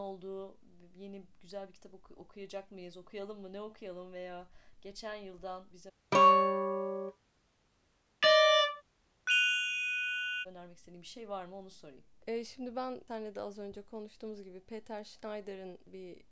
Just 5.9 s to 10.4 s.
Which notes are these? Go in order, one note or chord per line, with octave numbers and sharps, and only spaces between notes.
G3 C#5
D5 D#5
F#6 D#7 F7 G7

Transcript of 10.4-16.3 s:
önermek istediğin bir şey var mı? Onu sorayım. E, şimdi ben senle de az önce konuştuğumuz gibi Peter Schneider'in bir